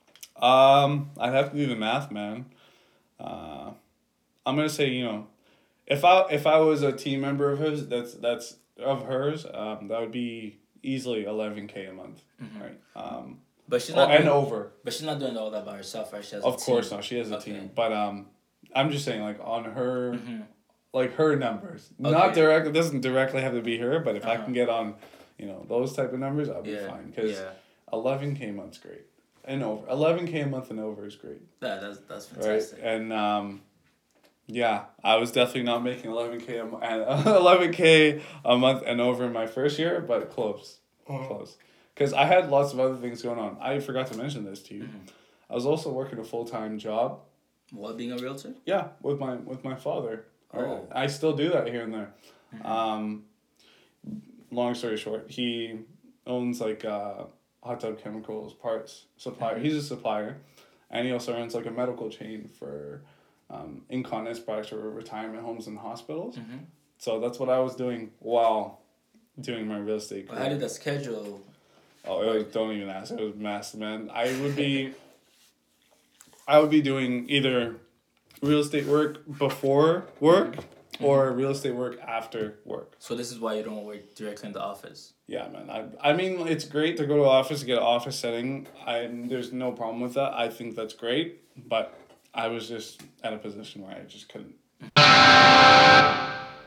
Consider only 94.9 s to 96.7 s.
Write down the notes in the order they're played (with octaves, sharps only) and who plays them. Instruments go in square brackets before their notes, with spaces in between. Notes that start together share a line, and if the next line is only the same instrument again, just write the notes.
[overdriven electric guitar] D3 C4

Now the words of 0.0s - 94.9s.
Um, I'd have to do the math, man. Uh, I'm gonna say you know if I if I was a team member of his, that's that's of hers, um, that would be easily eleven k a month, mm-hmm. right? Um, but she's not oh, doing, and over. But she's not doing all that by herself, right? She has of course not. She has a okay. team, but um, I'm just saying like on her, mm-hmm. like her numbers, okay. not direct. It doesn't directly have to be her, but if uh-huh. I can get on, you know, those type of numbers, I'll be yeah. fine because eleven k a month's great, and over eleven k a month and over is great. Yeah, that's that's fantastic. Right, and um yeah, I was definitely not making 11k a 11k a month and over in my first year, but close, uh-huh. close. Because I had lots of other things going on. I forgot to mention this to you. Mm-hmm. I was also working a full time job. What being a realtor? Yeah, with my with my father. Oh. I still do that here and there. Mm-hmm. Um, long story short, he owns like uh, hot tub chemicals parts supplier. He's a supplier, and he also runs like a medical chain for um, incontinence products for retirement homes and hospitals. Mm-hmm. So that's what I was doing while doing my real estate. Career. How did the schedule? Oh, it was, don't even ask. It was mess, man. I would be, I would be doing either real estate work before work mm-hmm. or real estate work after work. So this is why you don't work directly in the office. Yeah, man. I, I mean, it's great to go to office to get an office setting. I there's no problem with that. I think that's great, but I was just at a position where I just couldn't mm-hmm.